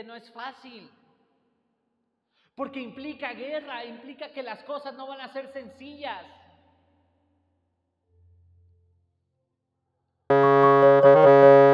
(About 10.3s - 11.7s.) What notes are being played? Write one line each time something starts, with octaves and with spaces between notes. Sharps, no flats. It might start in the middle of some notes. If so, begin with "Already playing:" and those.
Already playing: C#3 C#5
C#6
C#6
C#5
C#3 C#5
D#3
C#3 C#5
C#5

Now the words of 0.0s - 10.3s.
no es fácil. Porque implica guerra, implica que las cosas no van a ser sencillas.